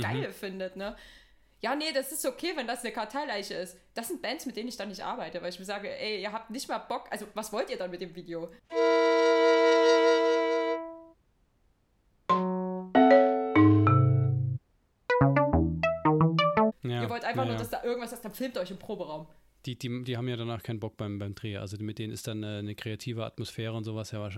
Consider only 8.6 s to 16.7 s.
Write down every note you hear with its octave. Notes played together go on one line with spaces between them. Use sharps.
E4 A#4
F#3 C6
C4 A4 E5 F#5
C#5
G#2 D#4
C3
B4
C#3
D4
E2
E5
D#3
E3
D5
A3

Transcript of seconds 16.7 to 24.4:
Ja, ihr wollt einfach ja, nur, dass da irgendwas ist, dann filmt euch im Proberaum. Die, die, die haben ja danach keinen Bock beim, beim Dreh. Also mit denen ist dann eine, eine kreative Atmosphäre und sowas ja